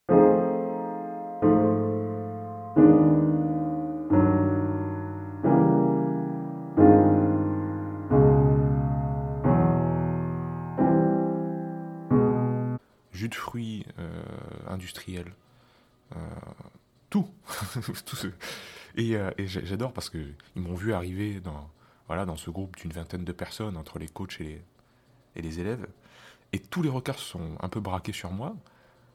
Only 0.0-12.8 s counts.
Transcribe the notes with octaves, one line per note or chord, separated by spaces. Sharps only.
F3 A3 C4 D#4 G#4
G#2 F3 A3
D#2 D#3 G#3 B3 D4
G2 D#3 F#3
C#3 E3 G3 A#3
G2 D#3 G#3 C4 F4
C#2 B2 G#3
E2 B2 F#3
E3 G3 C4
B2 G#3 B3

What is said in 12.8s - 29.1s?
jus de fruits industriels, tout. tout ce, et, euh, j'adore parce qu'ils m'ont vu arriver dans, voilà, dans ce groupe d'une vingtaine de personnes, entre les coachs et les, élèves. Et tous les regards sont un peu braqués sur moi,